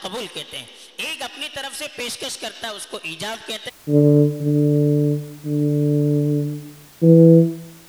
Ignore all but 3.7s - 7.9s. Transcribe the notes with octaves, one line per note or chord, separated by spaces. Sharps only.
D3
D3
D3
E3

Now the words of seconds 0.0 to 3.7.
قبول کہتے ہیں۔ ایک اپنی طرف سے پیشکش کرتا ہے، اس کو ایجاب کہتے